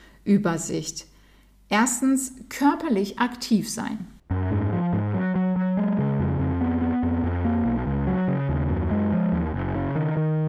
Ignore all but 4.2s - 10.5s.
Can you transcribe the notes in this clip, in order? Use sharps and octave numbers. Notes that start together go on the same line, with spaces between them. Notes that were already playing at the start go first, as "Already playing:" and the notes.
F#2
G#2
F3
G#2
F#3
F#3
F#3
G#3
C#3
F2
F2
B3
B3
F2
F2
A#3
B1
C#2
F#3
C#3
D#2
F#2
G#3
F3
D#2
F#1
C#3
D#3
D#3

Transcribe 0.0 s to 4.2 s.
Übersicht. Erstens, körperlich aktiv sein.